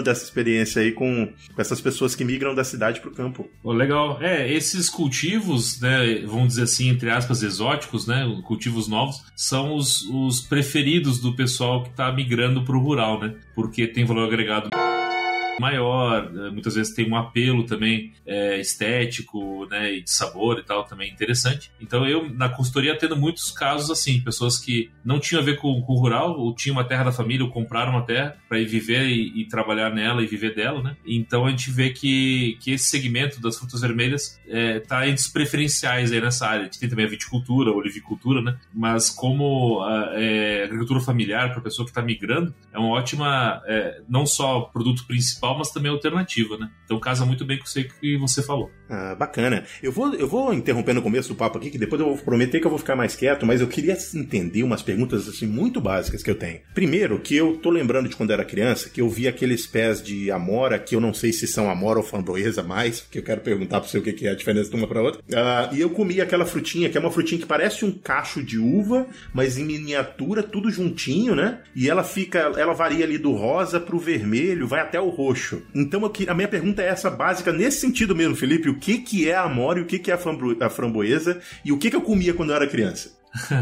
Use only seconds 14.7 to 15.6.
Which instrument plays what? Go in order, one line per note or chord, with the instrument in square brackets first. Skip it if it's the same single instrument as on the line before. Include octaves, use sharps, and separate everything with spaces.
[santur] F4 A4 A#4 [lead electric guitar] F#5